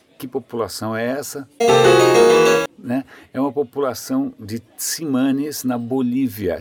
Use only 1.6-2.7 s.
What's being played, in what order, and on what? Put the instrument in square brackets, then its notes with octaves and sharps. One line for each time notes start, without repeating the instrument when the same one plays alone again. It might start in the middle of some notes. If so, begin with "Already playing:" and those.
Already playing: [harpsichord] A#3
[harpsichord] C3 [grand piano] G4 A4
[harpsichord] F3 [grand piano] F#4 G#4
[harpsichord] D#4
A#3
E3
C#4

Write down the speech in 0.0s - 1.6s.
Que população é essa?